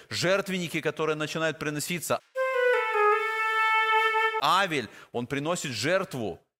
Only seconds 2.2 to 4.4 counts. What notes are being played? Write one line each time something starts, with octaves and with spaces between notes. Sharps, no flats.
C5
B4
A4
G#4
A4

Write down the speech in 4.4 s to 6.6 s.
Авель, он приносит жертву.